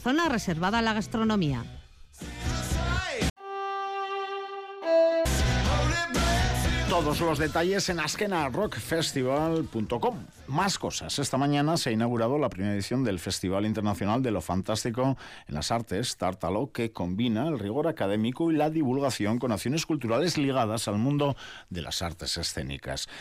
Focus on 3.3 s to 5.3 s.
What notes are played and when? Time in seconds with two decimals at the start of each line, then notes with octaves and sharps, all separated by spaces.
3.42 G4
4.84 E4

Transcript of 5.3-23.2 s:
Todos los detalles en askenarockfestival.com. Más cosas. Esta mañana se ha inaugurado la primera edición del Festival Internacional de lo Fantástico en las Artes, Tártalo, que combina el rigor académico y la divulgación con acciones culturales ligadas al mundo de las artes escénicas.